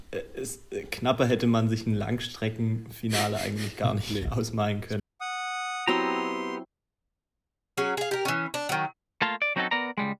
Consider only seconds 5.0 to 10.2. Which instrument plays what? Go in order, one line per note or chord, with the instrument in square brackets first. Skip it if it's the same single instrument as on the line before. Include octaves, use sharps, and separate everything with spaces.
[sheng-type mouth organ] F#5 D#6
[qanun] F#3 C4 E4 [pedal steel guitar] B3 G4 A#5 [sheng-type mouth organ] C6
[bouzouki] F#3 C#4 G#4
G#4 F5
G4 A#4
E3 C#4
D4
D#3 F#3
[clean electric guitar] A3 A#3 F4 A5
D5
F#3 C4 C#4 D#4 F#4 A4
B3 A#4 D5 A#5
C#2 G3 G#3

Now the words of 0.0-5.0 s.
Ja. Äh, es, äh, knapper hätte man sich ein Langstreckenfinale eigentlich gar nicht nee, ausmalen können.